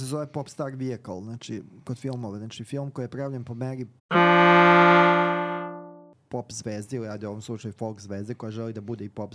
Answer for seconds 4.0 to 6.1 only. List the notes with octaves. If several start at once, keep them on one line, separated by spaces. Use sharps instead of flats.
F3 D4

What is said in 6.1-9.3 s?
pop zvezde, ili ajde u ovom slučaju folk zvezde, koja želi da bude i pop